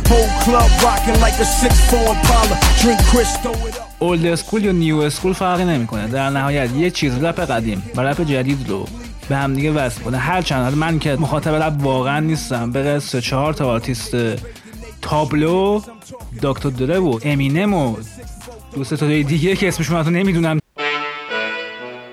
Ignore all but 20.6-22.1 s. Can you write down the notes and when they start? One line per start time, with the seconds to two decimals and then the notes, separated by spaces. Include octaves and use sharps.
20.78 D3 A4
21.29 A2 B4
21.79 B2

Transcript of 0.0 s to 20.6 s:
Whole club rockin' like a 6'4 Impala. Drink Chris, throw it up. اولد اسکول یا نیو اسکول فرقی نمیکنه در نهایت یه چیز رپ قدیم و رپ جدید رو به هم دیگه وصل کنه هر چند حالا من که مخاطب رپ واقعا نیستم. به سه چهار تا آرتیست تابلو دکتر دره و امینم و دو سه تا دیگه که اسمشون رو نمی‌دونم